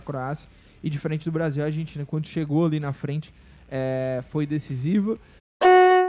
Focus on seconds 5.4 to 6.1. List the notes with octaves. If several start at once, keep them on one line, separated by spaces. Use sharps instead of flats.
F#4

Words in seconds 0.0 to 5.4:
a Croácia. E diferente do Brasil, a Argentina, quando chegou ali na frente, é, foi decisiva.